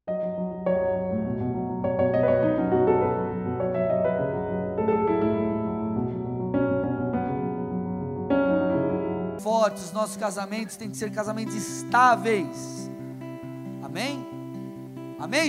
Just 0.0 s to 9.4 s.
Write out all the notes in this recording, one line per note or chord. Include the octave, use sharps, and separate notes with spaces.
F#3 D#5
F#3
F#3
F#3
F#3 C#5
F#3
F#3
A2
B2
B2
F#3
F#3
B2 C#5
B2 C#5
B2 D#5
B4
B2 C#5
F#3 D#4
F#3 C#4
B2 F#4
B2 A4
B2 B4
F#3
F#3
B2
F#3 C#5
F#3 E5
F#3 D#5
F#3 B4
C#3
F#3
F#3
F#3
A2 A4
A4
A2 G#4
F#3 E4
A2 E4
A2
A2
F#3
A2
B2
F#3
B2
F#3
B2 C#4
B2
B2 C#4
B2
F#3 B3
C#3
F#3
F#3
F#3
F#3
C#3
F#3
F#3 C#4
F#3
D#4
F#3
C#3 E4
F#3 E4
F#3
F#3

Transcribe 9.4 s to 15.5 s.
fortes, os nossos casamentos têm que ser casamentos estáveis. Amém? Amém,